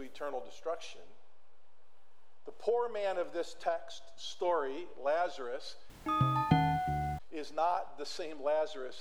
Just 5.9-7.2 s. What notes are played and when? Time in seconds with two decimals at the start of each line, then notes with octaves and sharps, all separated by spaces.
6.06 D#4 D#6
6.20 C3
6.36 A5
6.51 E1 D#3 C#4 F#5
6.87 D2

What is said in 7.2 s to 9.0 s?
is not the same Lazarus